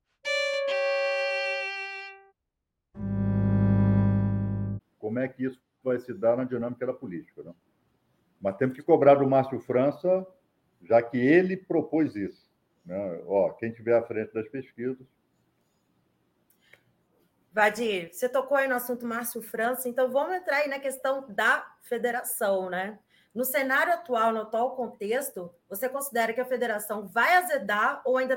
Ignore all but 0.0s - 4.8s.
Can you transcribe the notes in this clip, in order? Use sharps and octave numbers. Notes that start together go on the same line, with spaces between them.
C#5 D5
G4
G#1 G3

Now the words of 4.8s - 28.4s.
como é que isso vai se dar na dinâmica da política. Né? Mas temos que cobrar do Márcio França, já que ele propôs isso. Né? Ó, quem estiver à frente das pesquisas. Vadir, você tocou aí no assunto Márcio França, então vamos entrar aí na questão da federação, né? No cenário atual, no atual contexto, você considera que a federação vai azedar ou ainda